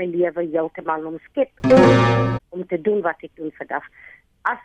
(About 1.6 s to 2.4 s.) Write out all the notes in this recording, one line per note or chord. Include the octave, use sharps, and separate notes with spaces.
C3
C4
F#3
A#2